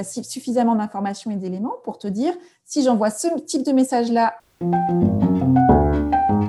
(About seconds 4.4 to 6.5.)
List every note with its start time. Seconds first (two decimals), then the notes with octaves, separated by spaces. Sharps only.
4.61 F3
4.73 G5
4.89 F3
5.02 G#1
5.22 F#2
5.41 C3
5.56 F#5
5.69 D2
5.93 D4
6.12 G5
6.29 G#2